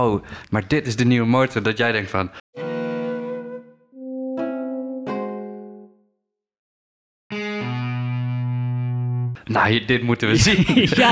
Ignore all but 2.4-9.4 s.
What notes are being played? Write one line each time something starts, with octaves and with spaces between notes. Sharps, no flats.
D#3 F3 A#3 B4
C4
C#4 E4
G#3 F#4 C5
G#3
B2